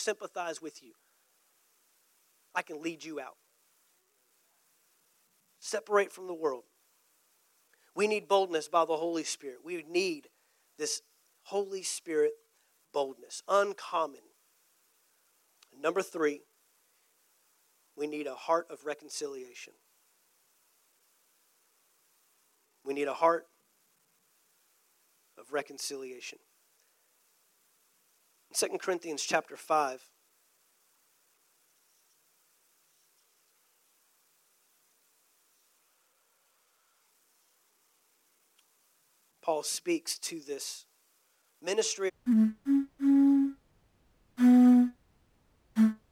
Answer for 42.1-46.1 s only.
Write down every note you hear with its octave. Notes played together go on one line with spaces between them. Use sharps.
B3
A3
C#4
C#4
B3
A3